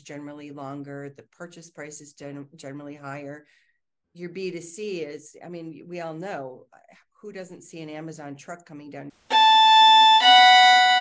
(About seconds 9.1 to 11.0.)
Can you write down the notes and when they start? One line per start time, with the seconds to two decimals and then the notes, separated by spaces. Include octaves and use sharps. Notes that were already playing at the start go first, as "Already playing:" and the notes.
9.32 A5
10.22 F#5 B5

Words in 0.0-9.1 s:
generally longer. The purchase price is gen- generally higher. Your B2C is, I mean, we all know who doesn't see an Amazon truck coming down